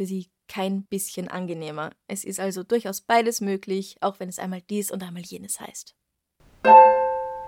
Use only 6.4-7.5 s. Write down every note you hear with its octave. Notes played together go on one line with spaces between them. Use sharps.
C5 A5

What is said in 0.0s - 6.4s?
sie kein bisschen angenehmer. Es ist also durchaus beides möglich, auch wenn es einmal dies und einmal jenes heißt.